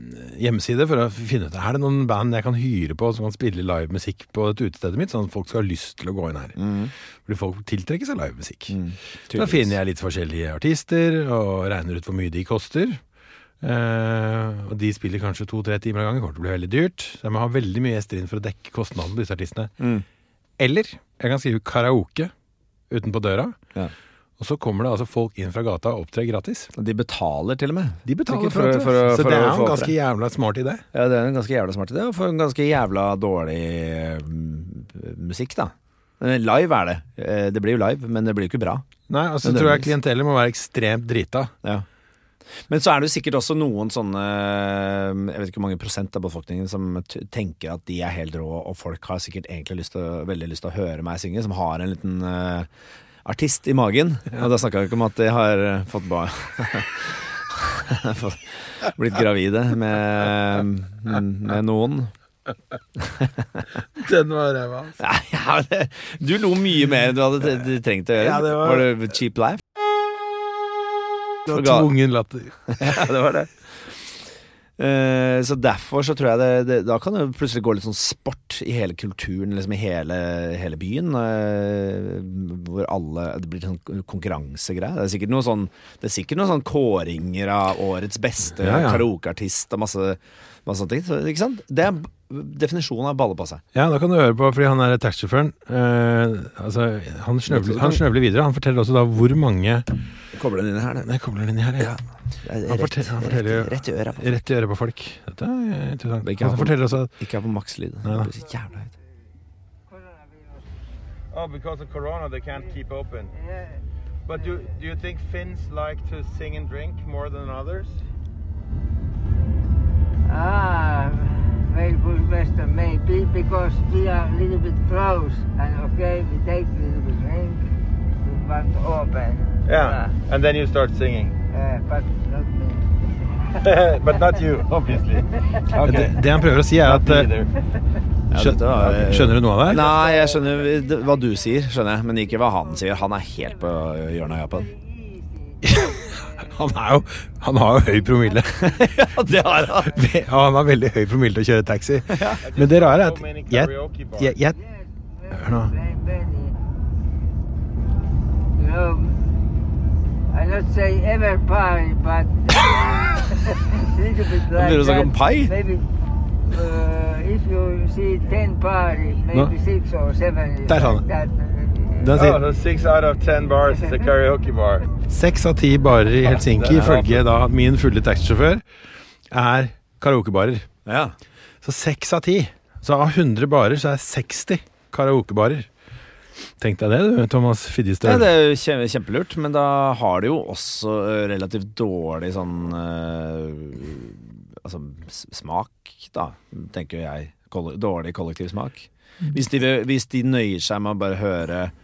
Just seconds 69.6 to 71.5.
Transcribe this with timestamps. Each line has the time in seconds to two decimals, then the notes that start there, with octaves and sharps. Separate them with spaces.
69.77 G#4
70.16 G#4